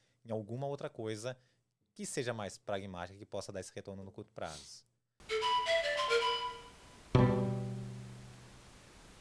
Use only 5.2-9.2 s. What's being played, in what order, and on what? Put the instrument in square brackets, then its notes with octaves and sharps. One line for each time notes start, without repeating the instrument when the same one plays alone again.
[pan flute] A4
B5
E5
D5
C6
A#4
B5
[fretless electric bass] B2 G3